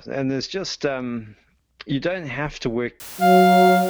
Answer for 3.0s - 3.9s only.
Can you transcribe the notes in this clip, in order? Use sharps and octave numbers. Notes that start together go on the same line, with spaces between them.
F#3 F5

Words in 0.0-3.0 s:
and there's just um, you don't have to work